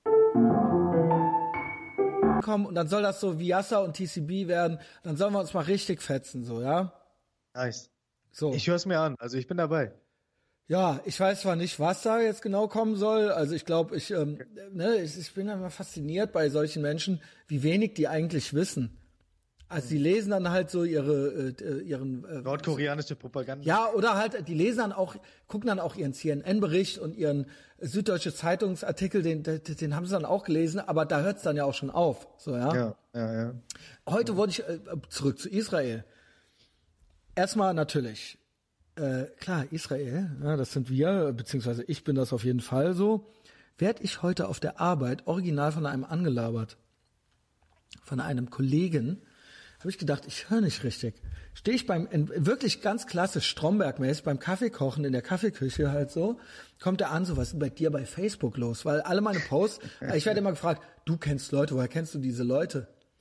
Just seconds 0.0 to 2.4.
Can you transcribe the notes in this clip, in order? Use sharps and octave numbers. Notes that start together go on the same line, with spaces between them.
A4
A#2
G#1
F2
E3
A5
C#7
G4
D2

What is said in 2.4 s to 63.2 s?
kommen und dann soll das so wie Yassa und TCB werden, dann sollen wir uns mal richtig fetzen, so, ja? Nice. So. Ich höre es mir an, also ich bin dabei. Ja, ich weiß zwar nicht, was da jetzt genau kommen soll. Also ich glaube, ich, ähm, ne, ich, ich bin immer fasziniert bei solchen Menschen, wie wenig die eigentlich wissen. Also die lesen dann halt so ihre äh, ihren äh, nordkoreanische Propaganda. Ja, oder halt die lesen dann auch gucken dann auch ihren CNN Bericht und ihren Süddeutsche Zeitungsartikel, den, den den haben sie dann auch gelesen, aber da hört's dann ja auch schon auf, so ja. Ja, ja, ja. Heute wollte ich äh, zurück zu Israel. Erstmal natürlich äh, klar, Israel, ja, das sind wir, beziehungsweise ich bin das auf jeden Fall so. Werd ich heute auf der Arbeit original von einem angelabert, von einem Kollegen, habe ich gedacht, ich höre nicht richtig. Stehe ich beim, wirklich ganz klassisch Stromberg-mäßig beim Kaffeekochen in der Kaffeeküche halt so, kommt er an, so, was ist bei dir bei Facebook los? Weil alle meine Posts, ich werde immer gefragt, du kennst Leute, woher kennst du diese Leute?